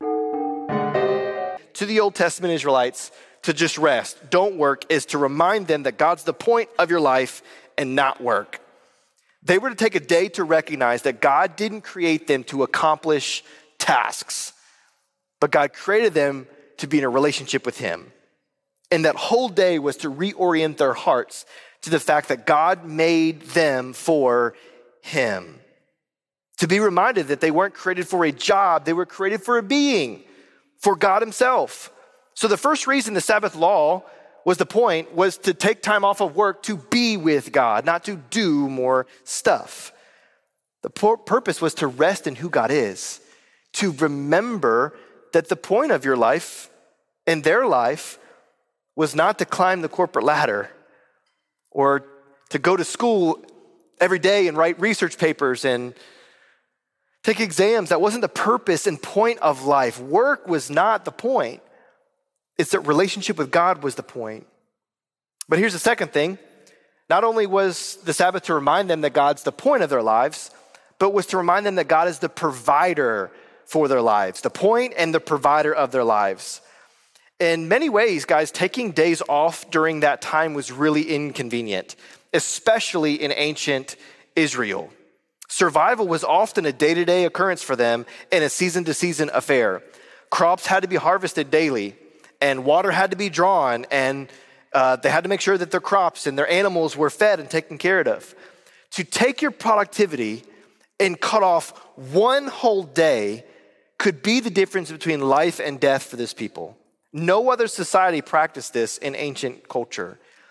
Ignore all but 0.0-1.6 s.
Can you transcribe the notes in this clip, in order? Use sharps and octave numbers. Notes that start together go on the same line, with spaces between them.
D#4 A4 F#5
D4 A#4 G5
D3 G#3 F#5
G4 C5 D#5 A#6
C#5 F#5